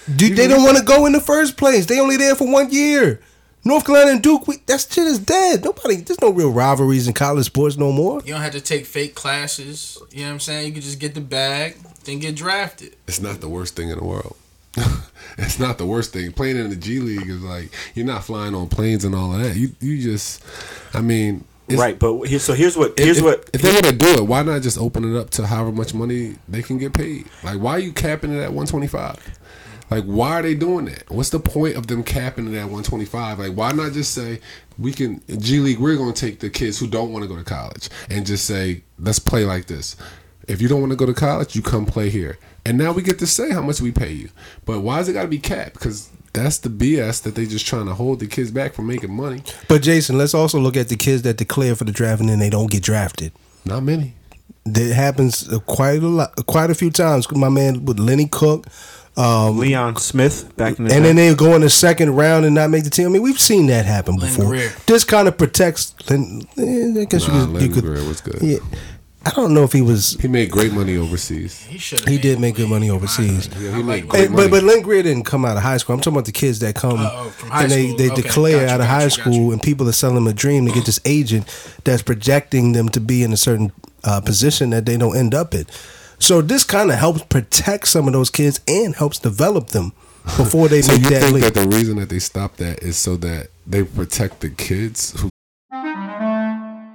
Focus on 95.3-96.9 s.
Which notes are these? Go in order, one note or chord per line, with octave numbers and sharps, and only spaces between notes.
C4
D#4
G3
G#3
A3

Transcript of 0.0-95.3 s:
Because they don't want to go in the first place. They only there for one year. North Carolina and Duke, we, that shit is dead. Nobody, there's no real rivalries in college sports no more. You don't have to take fake classes. You know what I'm saying? You can just get the bag, then get drafted. It's not the worst thing in the world. it's not the worst thing. Playing in the G League is like you're not flying on planes and all of that. You you just, I mean, it's- right, but here, so here's what here's if- what if they want to do it, why not just open it up to however much money they can get paid? Like, why are you capping it at 125? Like, why are they doing that? What's the point of them capping it at 125? Like, why not just say we can G League? We're going to take the kids who don't want to go to college and just say let's play like this. If you don't want to go to college, you come play here, and now we get to say how much we pay you. But why is it got to be capped? Because that's the BS that they just trying to hold the kids back from making money. But Jason, let's also look at the kids that declare for the draft and then they don't get drafted. Not many. That happens uh, quite a lot, quite a few times. My man with Lenny Cooke, um, Leon Smith back in the and day. then they go in the second round and not make the team. I mean, we've seen that happen Len before. Greer. This kind of protects. Len, eh, I guess Nah, you could. Len you could Greer was good. Yeah, I don't know if he was. He made great money overseas. He should. He did make good money overseas. Yeah, he made great Hey, but money. but Lynn Greer didn't come out of high school. I'm talking about the kids that come Oh, oh, from high and they, school. they Okay, declare got you, out of got high you, school you. and people are selling them a dream to get this agent that's projecting them to be in a certain uh, position that they don't end up in. So this kind of helps protect some of those kids and helps develop them before they So make you that think leap. that the reason that they stopped that is so that they protect the kids who